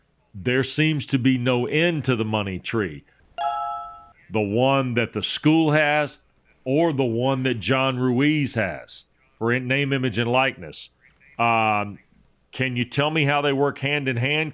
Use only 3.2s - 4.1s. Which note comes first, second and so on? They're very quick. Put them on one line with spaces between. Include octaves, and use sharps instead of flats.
F5 G#5 E6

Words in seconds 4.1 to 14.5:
the one that the school has or the one that John Ruiz has for name, image, and likeness. Um, can you tell me how they work hand in hand?